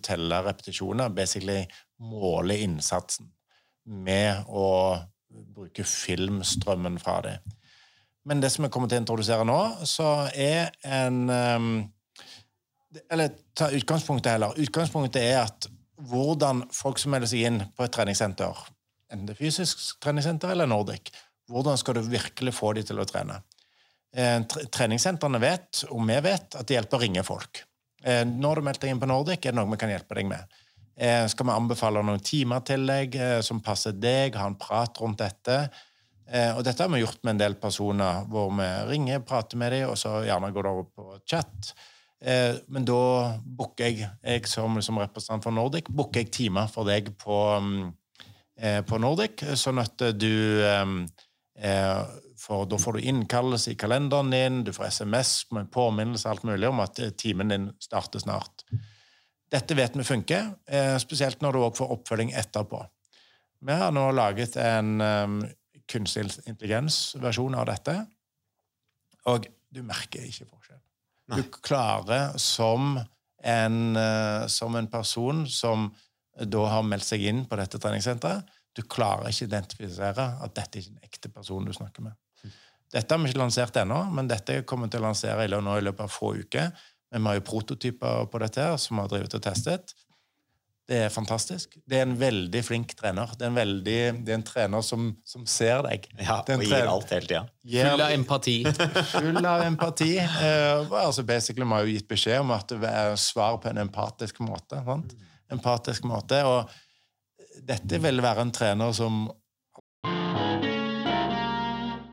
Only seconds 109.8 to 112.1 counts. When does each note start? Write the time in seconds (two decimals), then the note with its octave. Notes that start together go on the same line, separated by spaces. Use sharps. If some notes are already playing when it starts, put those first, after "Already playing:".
110.05 D3 F3 C6
110.34 C#2 G#2 B3 D4 E4 G#4
110.62 C#3 A3 C#4 A#6
111.06 C#2 G3 E4 A#4 F5
111.30 A#3